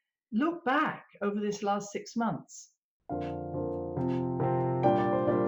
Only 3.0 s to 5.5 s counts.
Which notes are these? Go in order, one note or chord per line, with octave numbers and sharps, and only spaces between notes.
F2 D3 A#3 F5
F2 D3 A#3
C3 F3 C4
C3 F3 C4
A#2 G3 D4 G5
D5
C5
A#2 G3 D4 D5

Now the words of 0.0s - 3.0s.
look back over this last six months.